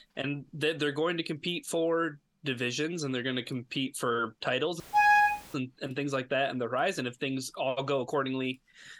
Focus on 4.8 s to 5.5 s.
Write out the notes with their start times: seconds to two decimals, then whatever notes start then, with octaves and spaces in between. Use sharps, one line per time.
4.93 G#5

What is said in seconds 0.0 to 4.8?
and that they're going to compete for divisions and they're going to compete for titles